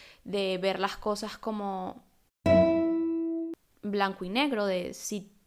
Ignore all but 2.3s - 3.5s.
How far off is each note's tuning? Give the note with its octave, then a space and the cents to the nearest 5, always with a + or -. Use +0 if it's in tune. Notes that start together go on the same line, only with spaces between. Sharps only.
E4 +0 E5 +0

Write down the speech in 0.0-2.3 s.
de ver las cosas como